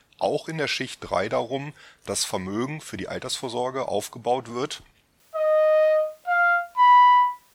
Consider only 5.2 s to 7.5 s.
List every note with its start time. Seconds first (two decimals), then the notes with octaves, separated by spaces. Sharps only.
5.35 D#5
6.27 F5
6.77 B5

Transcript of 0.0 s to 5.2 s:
auch in der Schicht drei darum, dass Vermögen für die Altersvorsorge aufgebaut wird,